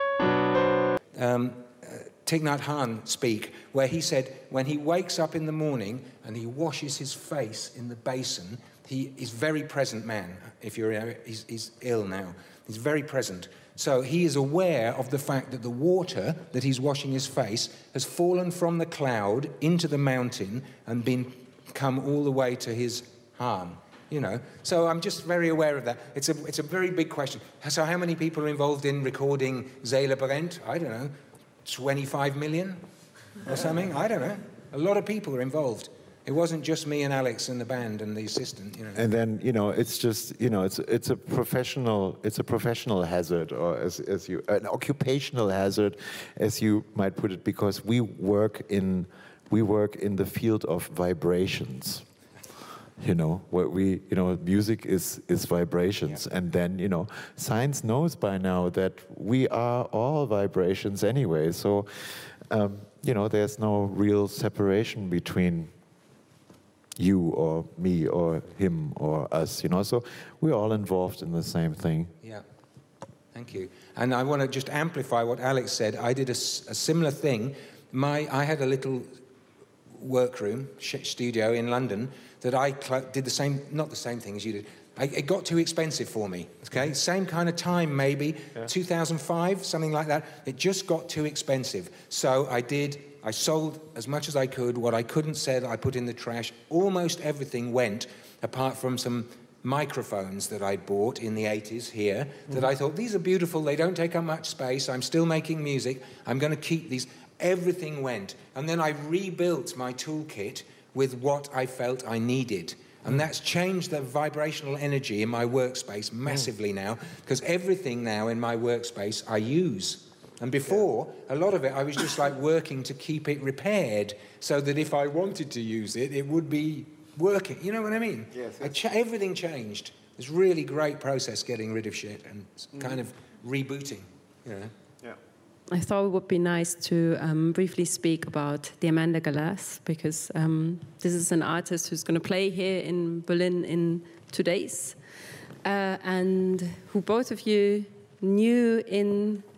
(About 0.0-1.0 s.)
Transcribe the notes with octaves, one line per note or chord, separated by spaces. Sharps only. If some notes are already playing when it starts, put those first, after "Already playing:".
Already playing: C#5
B2 F#3 B3 D4
C5